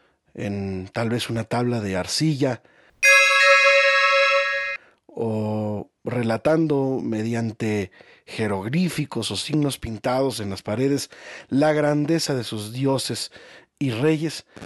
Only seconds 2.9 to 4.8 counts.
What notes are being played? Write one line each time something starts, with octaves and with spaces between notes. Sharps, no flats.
C#5 E6 G#6 C7 D#7
A#6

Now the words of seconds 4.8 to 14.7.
o relatando mediante jeroglíficos o signos pintados en las paredes la grandeza de sus dioses y reyes,